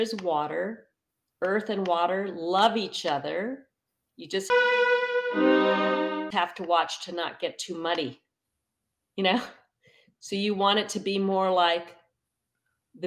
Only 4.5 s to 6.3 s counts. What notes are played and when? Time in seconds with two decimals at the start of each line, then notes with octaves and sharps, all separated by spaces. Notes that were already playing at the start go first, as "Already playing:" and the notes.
Already playing: B4
5.33 G3 C4 D#4